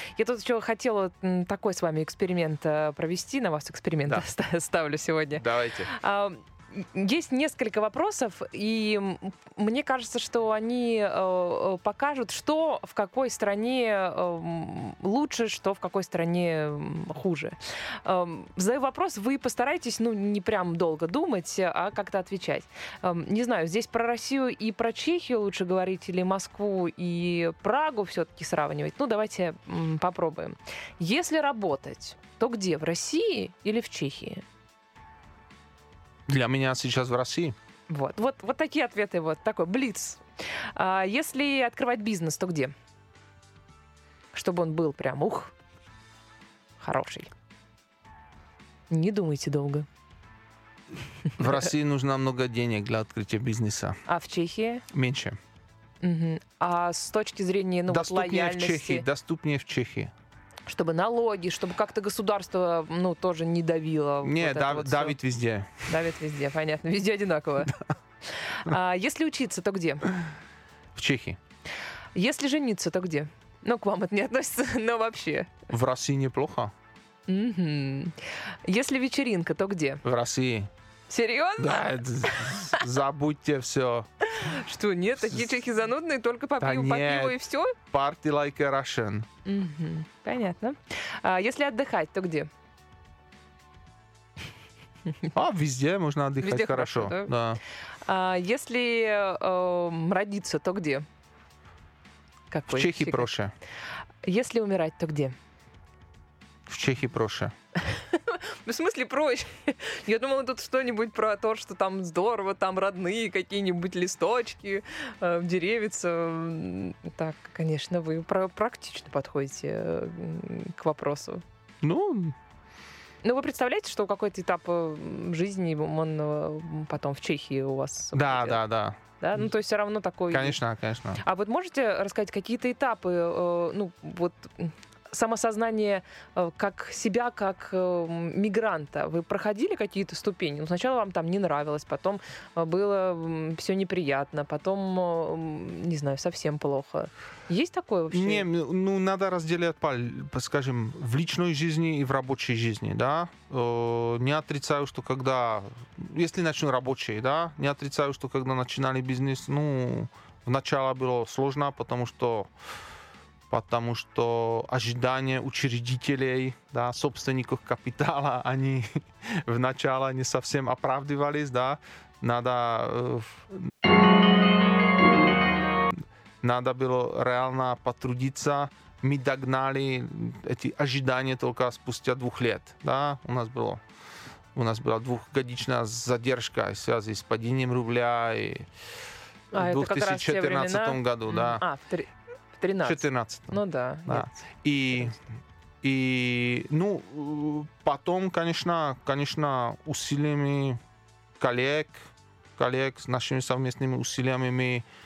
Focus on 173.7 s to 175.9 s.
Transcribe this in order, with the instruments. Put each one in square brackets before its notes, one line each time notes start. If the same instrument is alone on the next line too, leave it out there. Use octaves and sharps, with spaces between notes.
[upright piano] F#2 F3 G#3 [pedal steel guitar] C#5 F5
[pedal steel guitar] D#5 F#5
D#5 F#5
C5 D#5
A#4 C#5
C#5 F5
[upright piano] D#2 D#3 F#3 A#3 F4 [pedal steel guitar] C#5 F5
[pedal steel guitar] C5 D#5
D#5 F#5
C5 D#5
A#4 C#5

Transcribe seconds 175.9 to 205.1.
надо было реально потрудиться, мы догнали эти ожидания только спустя двух лет, да, у нас было у нас была двухгодичная задержка в связи с падением рубля и А, в это как раз те 2014 времена? году, да. А, в 13. 14. Ну да. Да. нет. И, и, ну, потом, конечно, конечно, усилиями коллег, коллег, с нашими совместными усилиями мы,